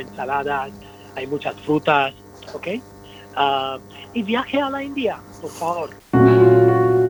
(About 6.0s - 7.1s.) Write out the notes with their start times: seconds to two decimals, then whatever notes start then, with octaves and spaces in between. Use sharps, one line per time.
6.13 A#2 F#3 A3 C#4 F#4
6.41 F4
6.68 F#4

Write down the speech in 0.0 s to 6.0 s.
Ensaladas, hay muchas frutas, ¿ok? Ah, y viaje a la India, por favor.